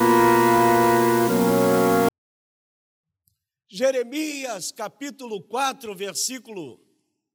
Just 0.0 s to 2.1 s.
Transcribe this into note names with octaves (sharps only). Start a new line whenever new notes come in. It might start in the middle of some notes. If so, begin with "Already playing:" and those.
Already playing: B2 A#3 F4 B4
B2 F#3 A#3 C#4